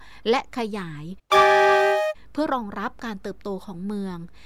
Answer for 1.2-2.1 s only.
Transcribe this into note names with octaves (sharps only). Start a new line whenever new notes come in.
G4 D#5 G#5 D6 G#6 A6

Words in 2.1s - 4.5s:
เพื่อรองรับการเติบโตของเมือง